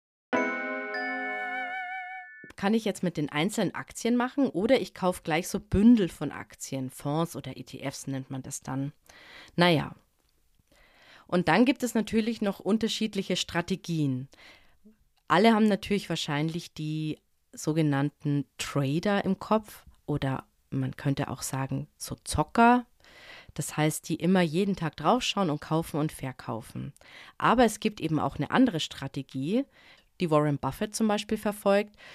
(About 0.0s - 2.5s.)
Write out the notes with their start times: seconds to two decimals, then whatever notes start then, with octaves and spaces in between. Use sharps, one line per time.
0.33 G#3 B3 C4 E4 F#6 C#7
0.94 F#5 A6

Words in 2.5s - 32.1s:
kann ich jetzt mit den einzelnen Aktien machen oder ich kaufe gleich so Bündel von Aktien, Fonds oder ETFs nennt man das dann. Naja. Und dann gibt es natürlich noch unterschiedliche Strategien. Alle haben natürlich wahrscheinlich die sogenannten Trader im Kopf oder man könnte auch sagen so Zocker. Das heißt, die immer jeden Tag draufschauen und kaufen und verkaufen. Aber es gibt eben auch eine andere Strategie, die Warren Buffett zum Beispiel verfolgt,